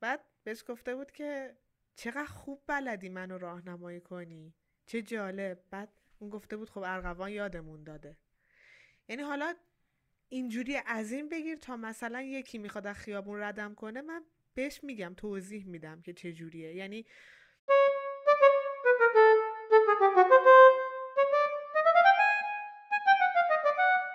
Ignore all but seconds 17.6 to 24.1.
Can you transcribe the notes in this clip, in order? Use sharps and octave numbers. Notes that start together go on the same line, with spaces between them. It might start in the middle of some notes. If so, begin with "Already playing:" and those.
C#5
D5
C#5
B4
A#4
A4
A4
G#4
G4
F#4
C5
C5
C#5
D5
D#5
E5
F5
G5
G#5
G#5
G5
F#5
F5
D#5
D5
F#5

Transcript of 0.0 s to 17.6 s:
بعد بهش گفته بود که چقدر خوب بلدی منو راهنمایی کنی. چه جالب. بعد اون گفته بود خب ارغوان یادمون داده. یعنی حالا اینجوری از این بگیر تا مثلا یکی می‌خواد از خیابون ردم کنه من بهش میگم توضیح میدم که چه جوریه. یعنی